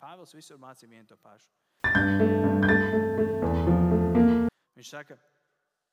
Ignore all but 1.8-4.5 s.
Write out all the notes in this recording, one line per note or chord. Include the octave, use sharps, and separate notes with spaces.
A6
G2 G6
A3
G2
G6
A3 A6
A3
A3
E2
F3
A3
A#3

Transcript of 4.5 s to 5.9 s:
Viņš saka,